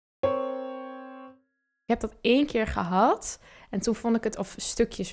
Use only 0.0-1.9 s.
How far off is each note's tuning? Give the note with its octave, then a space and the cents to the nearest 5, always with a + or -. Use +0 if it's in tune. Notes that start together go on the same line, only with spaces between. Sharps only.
C4 +0 A#4 +0 C#5 +0